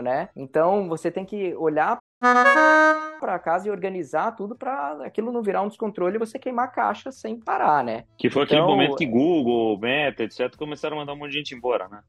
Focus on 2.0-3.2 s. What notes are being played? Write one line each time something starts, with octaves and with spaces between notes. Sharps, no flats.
B3
B3
C#5
D#4